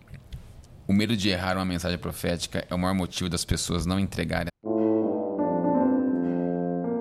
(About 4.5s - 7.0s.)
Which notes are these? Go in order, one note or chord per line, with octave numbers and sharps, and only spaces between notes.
A2 F4
G2 D#4
F2 D4
D4
G2 C4
F2
A#3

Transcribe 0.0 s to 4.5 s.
o medo de errar uma mensagem profética é o maior motivo das pessoas não entregarem